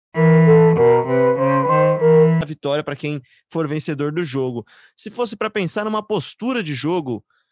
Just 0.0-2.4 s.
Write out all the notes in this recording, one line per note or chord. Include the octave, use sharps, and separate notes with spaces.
E3 A#4
A4
B2 A#4
C3 B4
C#3 C5
B4
D#3 C5
E3 A#4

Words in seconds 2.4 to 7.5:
a vitória para quem for vencedor do jogo. Se fosse para pensar numa postura de jogo,